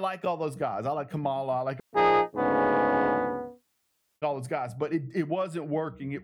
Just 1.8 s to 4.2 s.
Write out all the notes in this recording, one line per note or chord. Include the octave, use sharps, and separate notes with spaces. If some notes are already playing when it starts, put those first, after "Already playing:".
A#2 F3 A#3 D#4 G#4
D2 G#2 C#3 B3 C#4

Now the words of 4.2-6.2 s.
all those guys, but it, it wasn't working. It